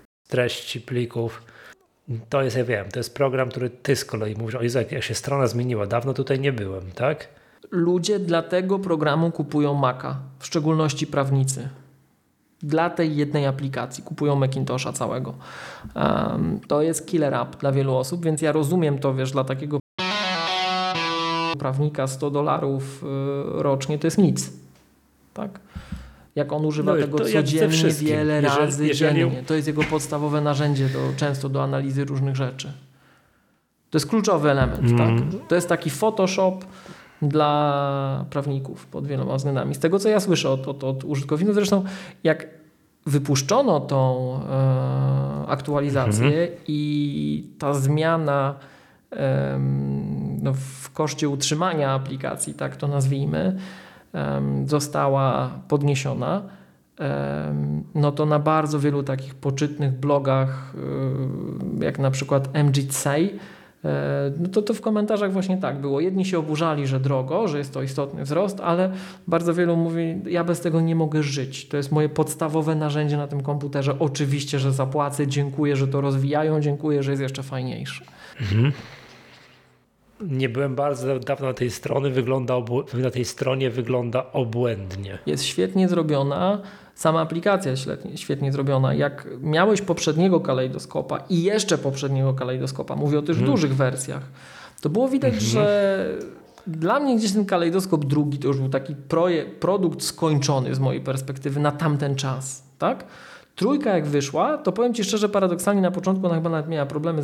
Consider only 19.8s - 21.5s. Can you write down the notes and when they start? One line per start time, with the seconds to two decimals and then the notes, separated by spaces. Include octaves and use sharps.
19.99 F#3
20.11 G#3
20.23 F#3
20.35 E3
20.47 F#3
20.95 E3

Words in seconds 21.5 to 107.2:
prawnika 100 dolarów y, rocznie to jest nic. Tak? Jak on używa no, tego codziennie wiele razy jeżeli... dziennie. To jest jego podstawowe narzędzie do, często do analizy różnych rzeczy. To jest kluczowy element. Mm. Tak? Mhm. To jest taki Photoshop dla prawników pod wieloma względami. Z tego, co ja słyszę od, od, od użytkowników, zresztą jak wypuszczono tą e, aktualizację mhm. i ta zmiana e, no, w koszcie utrzymania aplikacji, tak to nazwijmy, e, została podniesiona, no to na bardzo wielu takich poczytnych blogach, e, jak na przykład E, no to, to w komentarzach właśnie tak było. Jedni się oburzali, że drogo, że jest to istotny wzrost, ale bardzo wielu mówi, ja bez tego nie mogę żyć. To jest moje podstawowe narzędzie na tym komputerze. Oczywiście, że zapłacę, dziękuję, że to rozwijają, dziękuję, że jest jeszcze fajniejsze. Mhm. Nie byłem bardzo dawno na tej stronie, wygląda na tej stronie wygląda obłędnie. Jest świetnie zrobiona, sama aplikacja świetnie zrobiona. Jak miałeś poprzedniego kalejdoskopa i jeszcze poprzedniego kalejdoskopa, mówię o tych hmm. dużych wersjach, to było widać, hmm. że dla mnie gdzieś ten kalejdoskop drugi to już był taki projekt, produkt skończony z mojej perspektywy na tamten czas, tak? Trójka jak wyszła, to powiem Ci szczerze, paradoksalnie na początku ona chyba nawet miała problemy